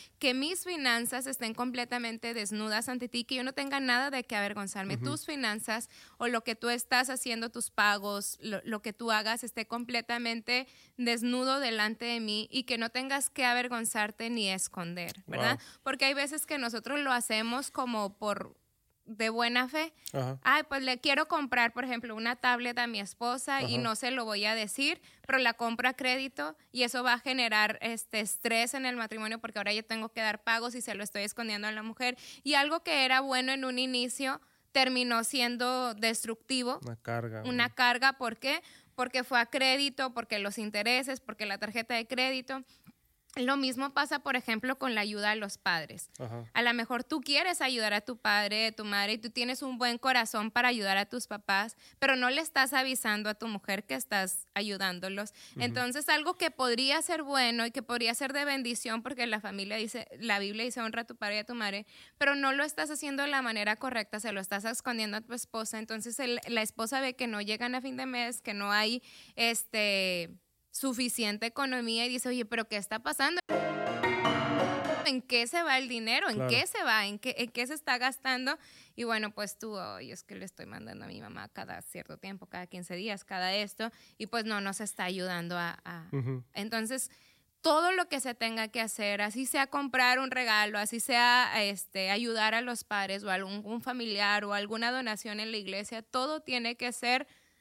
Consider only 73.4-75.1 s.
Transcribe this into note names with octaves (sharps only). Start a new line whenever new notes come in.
D#3 G#3 E4 F4 C5
A#2
B2 F#4 A#5 A#6 C7 D7
C#2 G2 A#2 E5 C#6 F#7
G2 B2 C#5 F#5
A1 D#4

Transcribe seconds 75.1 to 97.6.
¿En qué se va el dinero? ¿En qué se va? ¿En qué, ¿En qué se está gastando? Y bueno, pues tú, oye, es que le estoy mandando a mi mamá cada cierto tiempo, cada 15 días, cada esto, y pues no nos está ayudando a... Entonces, todo lo que se tenga que hacer, así sea comprar un regalo, así sea este, ayudar a los padres o a algún familiar o alguna donación en la iglesia, todo tiene que ser